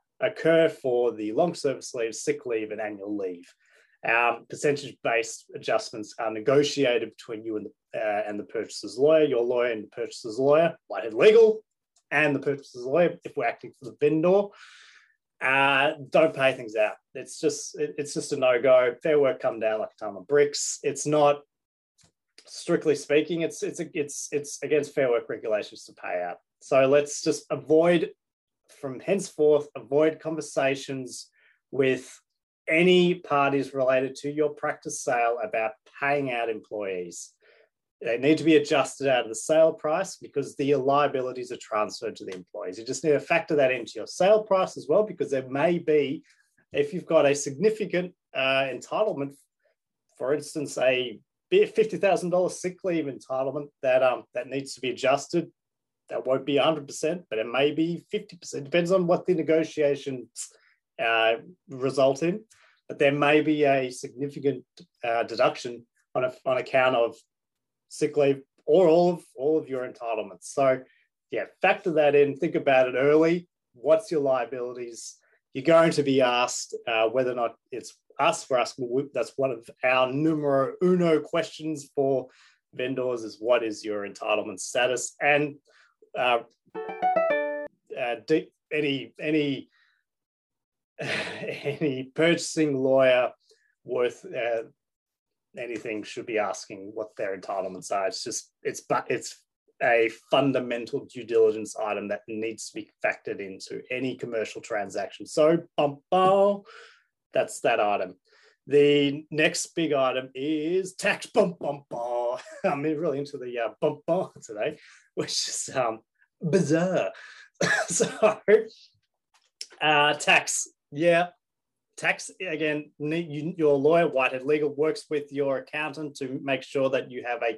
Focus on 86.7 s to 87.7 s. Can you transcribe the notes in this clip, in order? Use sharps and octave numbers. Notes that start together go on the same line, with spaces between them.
F#4 A4
G5
F#5
E5
D4 A4 D5